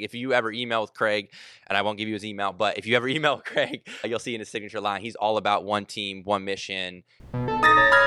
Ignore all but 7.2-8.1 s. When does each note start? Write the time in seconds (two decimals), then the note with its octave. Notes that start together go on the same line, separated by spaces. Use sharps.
7.34 B2
7.48 A4
7.63 D#4 D#6 A6 A#6
7.77 C#5
7.92 B5 F6 G#6